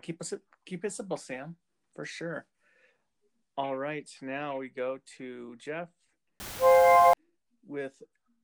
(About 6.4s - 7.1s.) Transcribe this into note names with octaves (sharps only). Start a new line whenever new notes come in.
C5 F5 G#5 C6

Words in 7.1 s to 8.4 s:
with